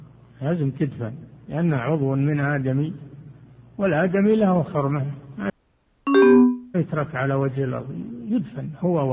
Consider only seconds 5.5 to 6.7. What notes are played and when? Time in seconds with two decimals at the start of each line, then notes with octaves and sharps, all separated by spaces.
6.07 C#4
6.14 G4
6.22 B3